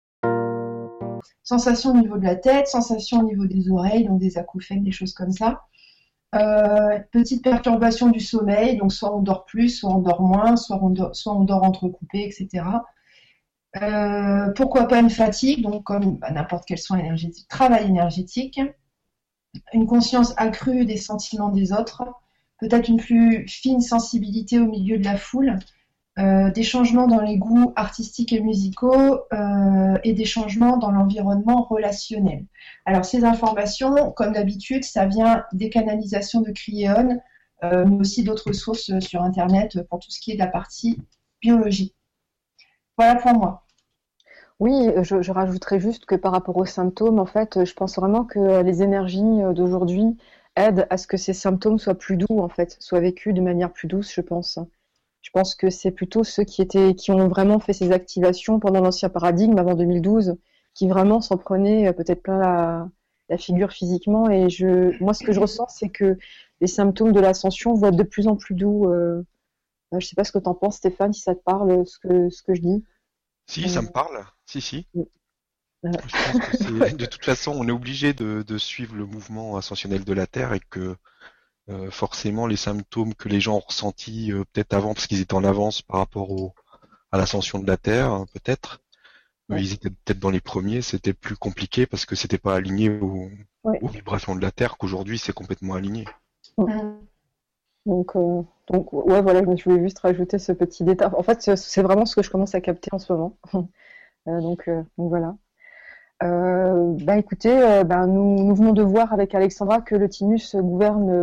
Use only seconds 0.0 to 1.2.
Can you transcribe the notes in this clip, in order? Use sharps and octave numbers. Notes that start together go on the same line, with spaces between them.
A#2 G3 A#3 F4 A#4
A#2 G3 A#3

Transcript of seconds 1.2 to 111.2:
Sensation au niveau de la tête, sensation au niveau des oreilles, donc des acouphènes, des choses comme ça. Petite perturbation du sommeil, donc soit on dort plus, soit on dort moins, soit on soit on dort entrecoupé, etc. Euh, pourquoi pas une fatigue, donc comme bah, n'importe quel soin énergétique, travail énergétique, une conscience accrue des sentiments des autres, peut-être une plus fine sensibilité au milieu de la foule, euh, des changements dans les goûts artistiques et musicaux euh, et des changements dans l'environnement relationnel. Alors ces informations, comme d'habitude, ça vient des canalisations de Cryon, mais aussi d'autres sources sur Internet pour tout ce qui est de la partie biologie. Voilà pour moi. Oui, je, je rajouterais juste que par rapport aux symptômes, en fait, je pense vraiment que les énergies d'aujourd'hui aident à ce que ces symptômes soient plus doux, en fait, soient vécus de manière plus douce, je pense. Je pense que c'est plutôt ceux qui étaient, qui ont vraiment fait ces activations pendant l'ancien paradigme avant 2012, qui vraiment s'en prenaient euh, peut-être plein la, figure physiquement. Et je, moi, ce que je ressens, c'est que les symptômes de l'ascension vont être de plus en plus doux. Euh, euh je sais pas ce que tu en penses, Stéphane, si ça te parle, ce que, ce que je dis. Si, ça me parle. Si, si. Je pense que de toute façon, on est obligé de, de, suivre le mouvement ascensionnel de la Terre et que euh, forcément les symptômes que les gens ont ressentis euh, peut-être avant parce qu'ils étaient en avance par rapport au, à l'ascension de la Terre, hein, peut-être. Ils étaient peut-être dans les premiers, c'était plus compliqué parce que c'était pas aligné aux, vibrations de la Terre qu'aujourd'hui c'est complètement aligné. Donc, euh, donc ouais, voilà, je voulais juste rajouter ce petit détail. En fait, c'est vraiment ce que je commence à capter en ce moment. donc, donc voilà. Euh, bah écoutez, euh, bah, nous, venons de voir avec Alexandra que le thymus gouverne